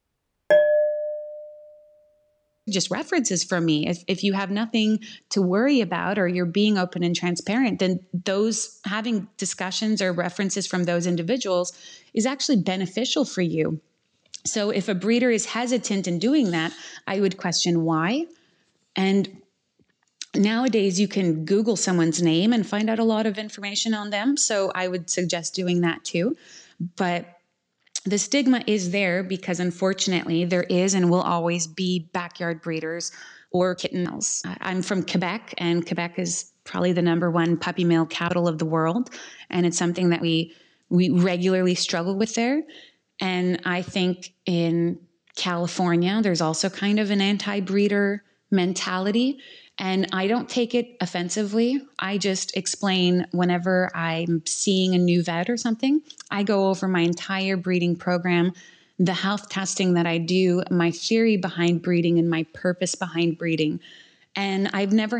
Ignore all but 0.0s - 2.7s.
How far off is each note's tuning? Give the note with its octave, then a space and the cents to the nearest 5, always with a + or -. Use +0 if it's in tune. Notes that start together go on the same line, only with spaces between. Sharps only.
D5 +40